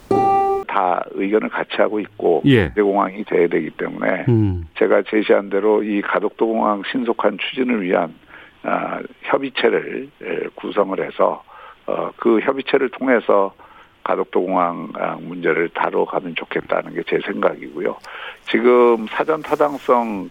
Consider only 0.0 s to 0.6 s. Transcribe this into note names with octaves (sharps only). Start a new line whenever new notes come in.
G4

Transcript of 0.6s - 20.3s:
다 의견을 같이 하고 있고 예. 공항이 돼야 되기 때문에 음. 제가 제시한 대로 이 가덕도 공항 신속한 추진을 위한 아, 협의체를 구성을 해서 어, 그 협의체를 통해서 가덕도 공항 문제를 다뤄가면 좋겠다는 게제 생각이고요. 지금 사전 타당성